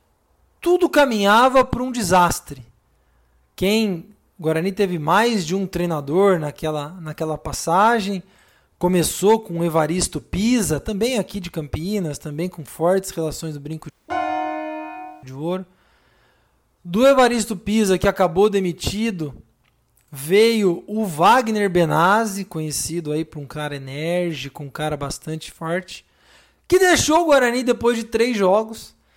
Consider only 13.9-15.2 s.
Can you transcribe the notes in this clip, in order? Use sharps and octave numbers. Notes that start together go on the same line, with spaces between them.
D#4 F4 F#5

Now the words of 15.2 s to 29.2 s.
de Ouro. Do Evaristo Pisa, que acabou demitido, veio o Wagner Benazzi, conhecido aí por um cara enérgico, um cara bastante forte, que deixou o Guarani depois de três jogos